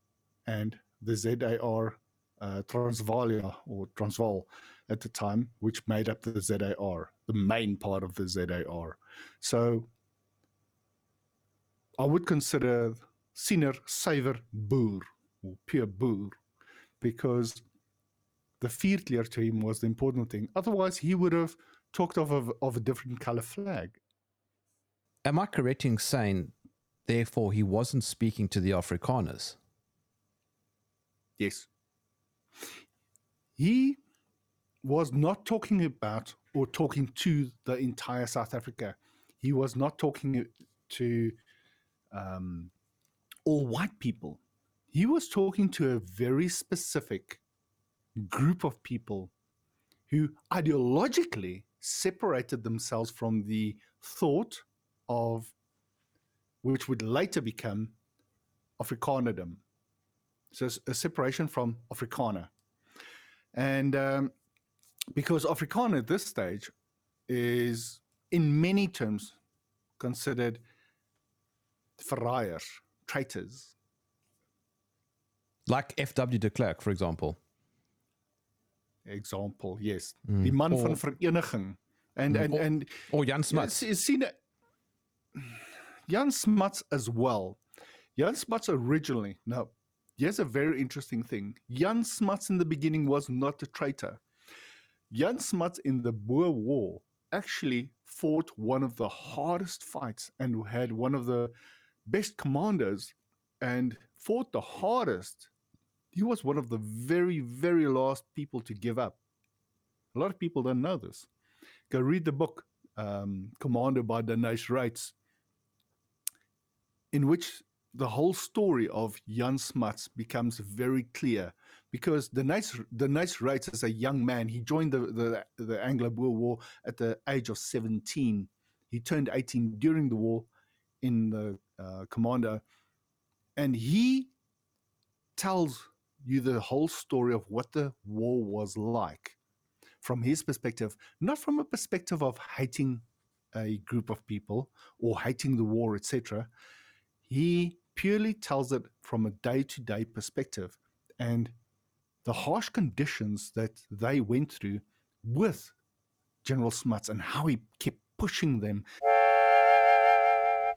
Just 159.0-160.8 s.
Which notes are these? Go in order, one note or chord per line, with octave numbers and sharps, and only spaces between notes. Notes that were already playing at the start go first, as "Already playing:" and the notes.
A4 C#5 F5 G5